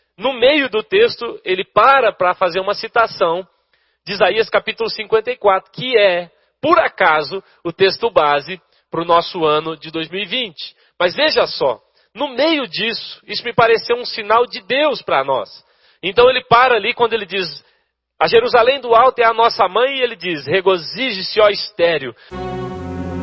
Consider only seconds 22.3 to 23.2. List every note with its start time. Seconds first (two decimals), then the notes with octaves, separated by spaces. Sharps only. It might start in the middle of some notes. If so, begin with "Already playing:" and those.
Already playing: C2 C3 F#3 C4 F#4
22.76 F2 C#3 F#3 C4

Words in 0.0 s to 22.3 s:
no meio do texto, ele para para fazer uma citação de Isaías capítulo 54, que é, por acaso, o texto base para o nosso ano de 2020. Mas veja só, no meio disso, isso me pareceu um sinal de Deus para nós. Então ele para ali quando ele diz: A Jerusalém do alto é a nossa mãe, e ele diz: Regozije-se, ó estéreo.